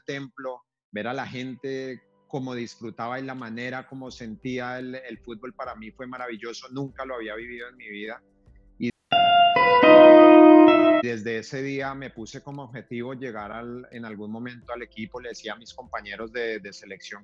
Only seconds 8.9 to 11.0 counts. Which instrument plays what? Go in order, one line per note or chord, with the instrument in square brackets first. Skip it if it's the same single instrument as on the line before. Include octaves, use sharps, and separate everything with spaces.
[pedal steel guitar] F5
B4
D#4 F4 D#5
E5